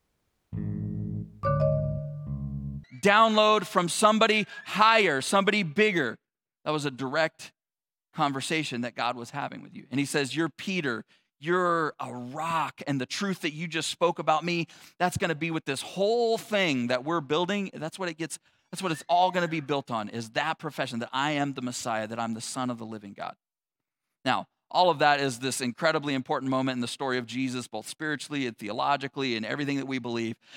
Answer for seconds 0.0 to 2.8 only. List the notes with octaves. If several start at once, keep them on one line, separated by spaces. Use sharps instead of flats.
A1 G#2
G#1 C#2 D3 C#5 D6
C#5 D#5
C#2